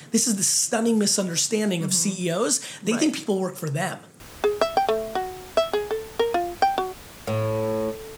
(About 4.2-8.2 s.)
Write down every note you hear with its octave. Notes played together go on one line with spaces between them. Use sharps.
G#4
E5
G5
A3
F#4
E5
G#4
A4
A#4
F4
G5
F#4
A2